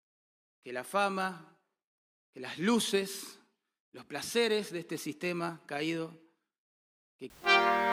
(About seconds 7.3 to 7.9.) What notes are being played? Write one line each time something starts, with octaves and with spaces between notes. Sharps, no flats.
G3 A#3 F4 G4 G5